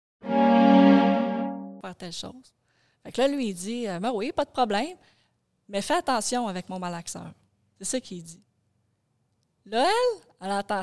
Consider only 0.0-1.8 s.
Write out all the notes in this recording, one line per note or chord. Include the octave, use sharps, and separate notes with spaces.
G3 A#3 C#4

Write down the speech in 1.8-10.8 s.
faire telle chose. Fait que là, lui, il dit euh, Ben oui, pas de problème, mais fais attention avec mon malaxeur. C'est ça qu'il dit. Là, elle, elle entend